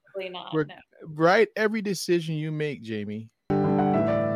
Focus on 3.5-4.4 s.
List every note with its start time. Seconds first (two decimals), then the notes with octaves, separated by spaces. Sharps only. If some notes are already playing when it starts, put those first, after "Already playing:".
Already playing: G2 D3 G4
3.64 G2 D3
3.79 F#5
3.93 A2 E3 E5
4.08 D5